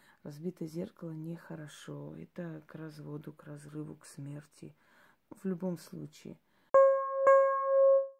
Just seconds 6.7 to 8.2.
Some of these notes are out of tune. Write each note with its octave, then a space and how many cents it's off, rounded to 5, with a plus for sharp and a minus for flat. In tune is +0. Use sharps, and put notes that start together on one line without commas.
C#5 -40
C#5 -35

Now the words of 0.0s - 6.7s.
Разбитое зеркало нехорошо. Это к разводу, к разрыву, к смерти. В любом случае.